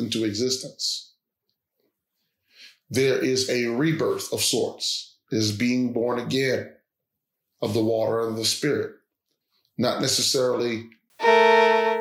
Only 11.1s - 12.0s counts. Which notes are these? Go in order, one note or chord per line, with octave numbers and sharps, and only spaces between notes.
A3 A#4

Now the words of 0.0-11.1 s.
into existence. There is a rebirth of sorts, is being born again of the water and the spirit, not necessarily